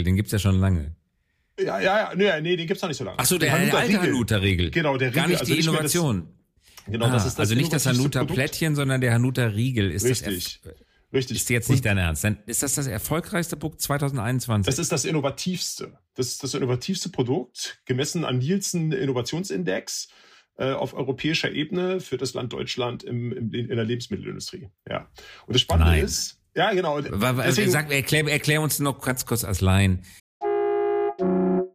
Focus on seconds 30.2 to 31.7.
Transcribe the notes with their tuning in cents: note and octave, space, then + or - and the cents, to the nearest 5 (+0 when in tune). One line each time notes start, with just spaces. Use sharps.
F4 +0 G#4 -30
F#3 +0 C#4 +0 F4 -35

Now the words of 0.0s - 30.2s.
Den gibt's ja schon lange. Ja, ja, ja, nee, nee, den gibt's noch nicht so lange. Ach so, der, der alte Hanuta-Riegel. Genau, der Riegel. Gar nicht also die Innovation. Genau, ah, das ist das Also nicht das Hanuta-Plättchen, sondern der Hanuta-Riegel ist Richtig. das. Richtig. Ist jetzt nicht dein Ernst. Dann ist das das erfolgreichste Produkt 2021? Das ist das innovativste. Das ist das innovativste Produkt, gemessen an Nielsen Innovationsindex äh, auf europäischer Ebene für das Land Deutschland im, im, in der Lebensmittelindustrie. Ja. Und das Spannende Nein. ist, ja, genau. Deswegen, Sag, erklär, erklär uns noch ganz kurz als Laien,